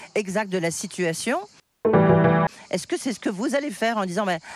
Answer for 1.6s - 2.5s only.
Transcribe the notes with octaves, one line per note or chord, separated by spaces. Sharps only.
A3
A2 E3 G3
E3 G3
E3